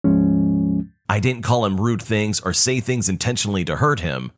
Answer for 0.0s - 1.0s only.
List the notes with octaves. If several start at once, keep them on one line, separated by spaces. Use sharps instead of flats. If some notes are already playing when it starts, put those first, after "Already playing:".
D2 G#2 F3 G#3 C#4